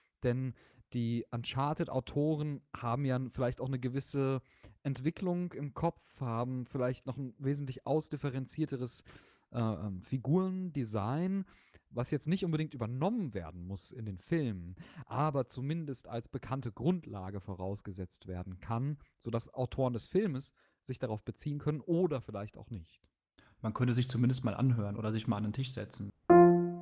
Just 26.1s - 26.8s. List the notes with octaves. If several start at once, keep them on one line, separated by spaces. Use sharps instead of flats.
F3 F4